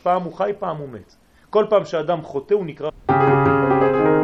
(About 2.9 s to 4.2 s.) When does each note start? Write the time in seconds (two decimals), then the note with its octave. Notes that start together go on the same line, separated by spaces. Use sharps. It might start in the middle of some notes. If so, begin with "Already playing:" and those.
3.09 C#3 G4
3.20 G#4
3.27 C#3
3.32 G4
3.46 C#3
3.63 C4
3.70 G4
3.81 C4 G#4
3.93 G#4
3.99 D#3
4.06 A#4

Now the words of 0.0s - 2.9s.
פעם הוא חי, פעם הוא מת. כל פעם שאדם חוטא הוא נקרא